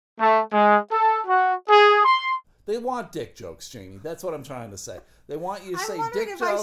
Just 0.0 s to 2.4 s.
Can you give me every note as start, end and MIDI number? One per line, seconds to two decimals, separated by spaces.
0.20 0.41 57
0.53 0.77 56
0.91 1.19 69
1.27 1.53 66
1.69 2.02 68
2.05 2.34 84